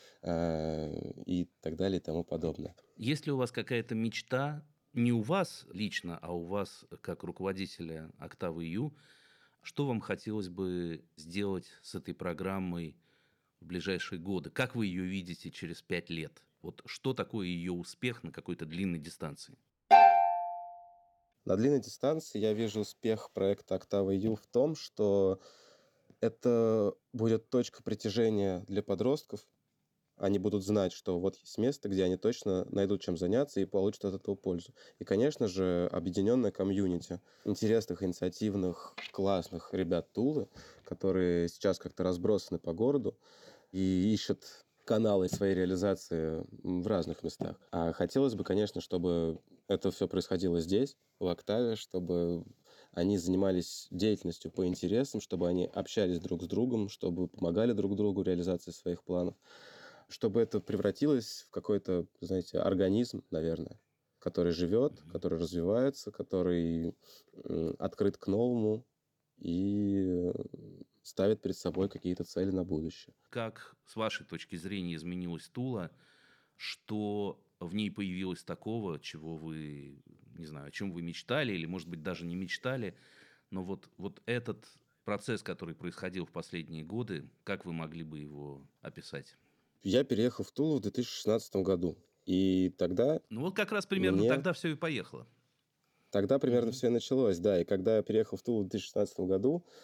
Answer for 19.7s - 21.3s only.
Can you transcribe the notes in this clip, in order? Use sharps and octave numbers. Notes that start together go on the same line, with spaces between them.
F5 G5 A5